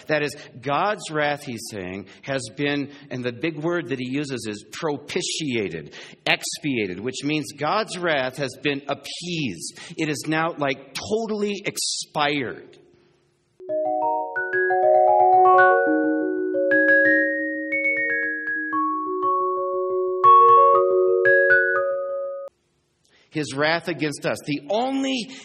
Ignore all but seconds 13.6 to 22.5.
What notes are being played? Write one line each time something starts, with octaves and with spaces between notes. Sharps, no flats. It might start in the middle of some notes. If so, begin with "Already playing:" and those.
Already playing: F#4
D#4 D#5
D#4 F#5
A#4 A#5
C#5
F#4 F#6
F#4 G#6
C#5 F#5
D#5
C#5
F#5
C#5 G#5
F#4 F#5
F#5
F#4
C#6
C#5 F#6
A#4
D#4
D#4
F#4
F#4
C#5
D#4 G#6
C#5 G#6
D#4 A#6
D#4
D#4
D#4
C#5 C#7
C#7
A#4
A#6
A#4 G#6
D#4 G#6
D#4
G#6
D#4
D#4 C#6
F#4
F#4
C#5 C#6
F#4
C#5
F#4
F#4
F#4
A#4 C#6
A#4
C#6
C#5
F#4 D#6
F#4
A#4
C#5 G#6
C#5
F#6
C#5
C#5 D#6
C#5
C#5
C#5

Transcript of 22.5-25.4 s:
His wrath against us, the only